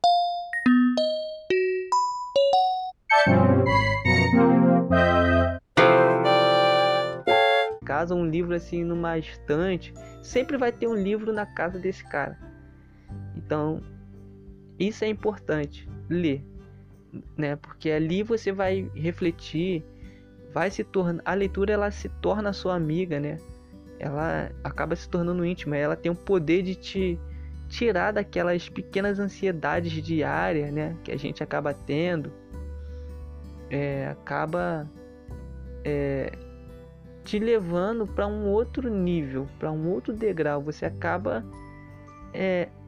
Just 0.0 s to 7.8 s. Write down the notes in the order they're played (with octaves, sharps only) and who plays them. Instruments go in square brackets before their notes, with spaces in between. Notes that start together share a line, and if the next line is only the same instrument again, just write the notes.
[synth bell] F5
A#6
B3
D#5
F#4
B5
C#5
F#5
[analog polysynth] D5 E5 A5 G6 C#7
G2 B2 F3 G3 C4 C#4
G#1 C#5 B5 C7
F#2 B2 F3 A#5 A#6 C#7
C3 F3 A#3 C4
F2 C4 D#5 E5 G6
[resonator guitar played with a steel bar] C3 E3 F3 [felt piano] A4 F#6 [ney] C5
[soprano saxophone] D5 [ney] G5
[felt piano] A4 G5 A5 [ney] C#5 [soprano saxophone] F5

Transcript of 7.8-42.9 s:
casa, um livro assim numa estante. Sempre vai ter um livro na casa desse cara. Então, isso é importante, ler, né? Porque ali você vai refletir, vai se tornar a leitura ela se torna sua amiga, né? ela acaba se tornando íntima, ela tem o poder de te tirar daquelas pequenas ansiedades diárias, né, que a gente acaba tendo, é, acaba é, te levando para um outro nível, para um outro degrau. Você acaba é,